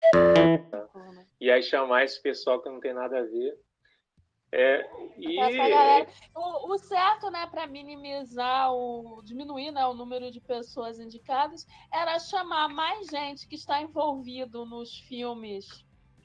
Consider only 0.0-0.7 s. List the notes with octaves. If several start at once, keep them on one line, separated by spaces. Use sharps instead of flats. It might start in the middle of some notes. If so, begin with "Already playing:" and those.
E5
F2 D5
E3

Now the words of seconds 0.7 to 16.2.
ridículo, né? E aí chamar esse pessoal que não tem nada a ver. É, e... Galera, o, o, certo, né, para minimizar o diminuir né, o número de pessoas indicadas, era chamar mais gente que está envolvido nos filmes